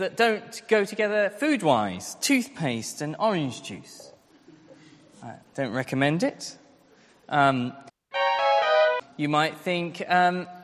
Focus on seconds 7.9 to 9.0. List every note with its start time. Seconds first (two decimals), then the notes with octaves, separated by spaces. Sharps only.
8.14 C#5 G5 A#5
8.39 E5 G#5
8.62 B4 D#5 G5